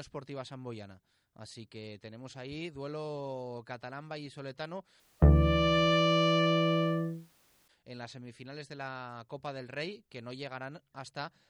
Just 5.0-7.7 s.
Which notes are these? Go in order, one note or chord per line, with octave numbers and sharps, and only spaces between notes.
D2 E3 D5